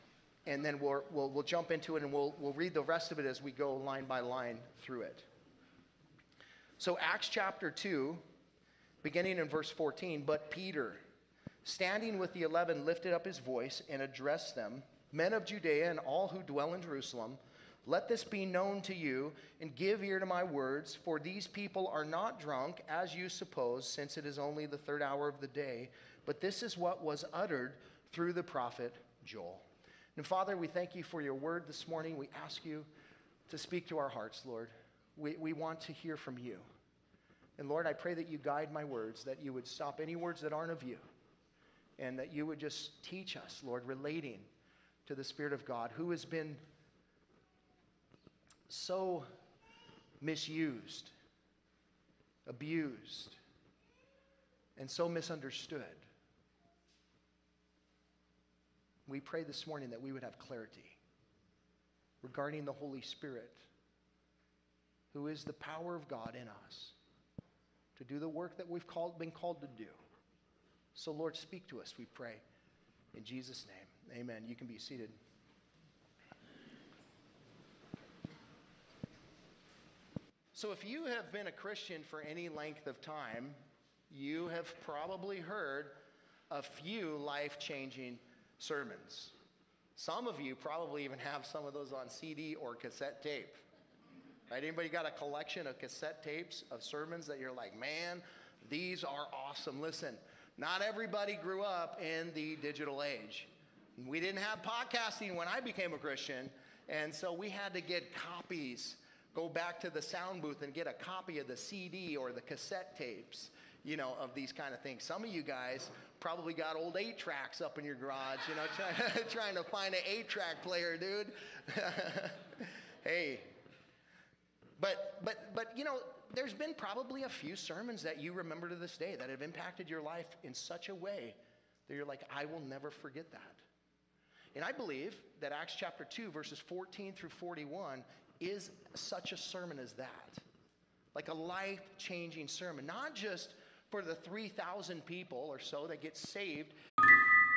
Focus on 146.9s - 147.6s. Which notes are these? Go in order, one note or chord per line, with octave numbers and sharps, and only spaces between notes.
D#6
A6
B6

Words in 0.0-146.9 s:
and then we'll, we'll, we'll jump into it and we'll, we'll read the rest of it as we go line by line through it. So, Acts chapter 2, beginning in verse 14, but Peter, standing with the eleven, lifted up his voice and addressed them Men of Judea and all who dwell in Jerusalem, let this be known to you, and give ear to my words, for these people are not drunk, as you suppose, since it is only the third hour of the day, but this is what was uttered through the prophet Joel. And Father, we thank you for your word this morning. We ask you to speak to our hearts, Lord. We, we want to hear from you. And Lord, I pray that you guide my words, that you would stop any words that aren't of you, and that you would just teach us, Lord, relating to the Spirit of God who has been so misused, abused, and so misunderstood. We pray this morning that we would have clarity regarding the Holy Spirit, who is the power of God in us to do the work that we've called, been called to do. So, Lord, speak to us, we pray. In Jesus' name, amen. You can be seated. So, if you have been a Christian for any length of time, you have probably heard a few life changing sermons. Some of you probably even have some of those on CD or cassette tape. Right? Anybody got a collection of cassette tapes of sermons that you're like, man, these are awesome? Listen, not everybody grew up in the digital age. We didn't have podcasting when I became a Christian, and so we had to get copies go back to the sound booth and get a copy of the CD or the cassette tapes, you know, of these kind of things. Some of you guys probably got old eight tracks up in your garage, you know, trying, trying to find an eight track player, dude. hey. But, but, but, you know, there's been probably a few sermons that you remember to this day that have impacted your life in such a way that you're like, I will never forget that. And I believe that Acts chapter 2, verses 14 through 41 is such a sermon as that. Like a life changing sermon, not just for the 3,000 people or so that get saved